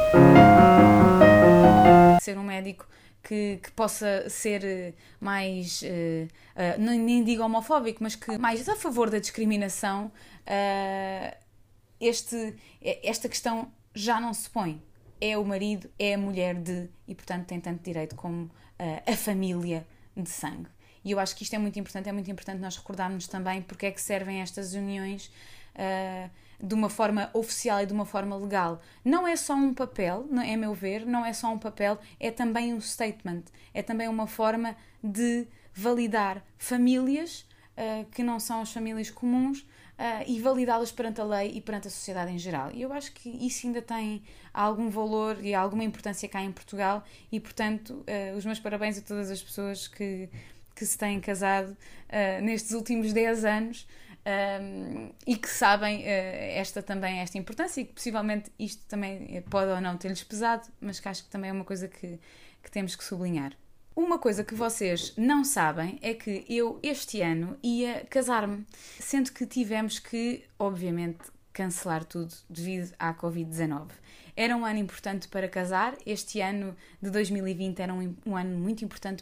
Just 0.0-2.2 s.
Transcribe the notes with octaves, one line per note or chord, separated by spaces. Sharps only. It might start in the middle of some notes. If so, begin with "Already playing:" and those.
Already playing: D#5
C#3 F3
G#2 F5
F#3
G#2
F#3
G#2 D#5
F3
G#2 F#5
F#5
F3 F5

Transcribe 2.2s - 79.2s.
ser um médico. Que, que, possa ser mais, uh, uh, nem digo homofóbico, mas que mais a favor da discriminação, este, esta questão já não se põe é o marido, é a mulher de, e portanto tem tanto direito como a família de sangue. E eu acho que isto é muito importante, é muito importante nós recordarmos também porque é que servem estas uniões uh, de uma forma oficial e de uma forma legal. Não é só um papel, é meu ver, não é só um papel, é também um statement, é também uma forma de validar famílias uh, que não são as famílias comuns, uh, e validá-las perante a lei e perante a sociedade em geral. E eu acho que isso ainda tem algum valor e alguma importância cá em Portugal e, portanto, uh, os meus parabéns a todas as pessoas que, que se têm casado nestes últimos 10 anos. E que sabem uh, esta também esta importância e que possivelmente isto também pode ou não ter-lhes pesado, mas que acho que também é uma coisa que, que temos que sublinhar. Uma coisa que vocês não sabem é que eu este ano ia casar-me, sendo que tivemos que, obviamente, cancelar tudo devido à Covid-19. Era um ano importante para casar, este ano de 2020 era um, um ano muito importante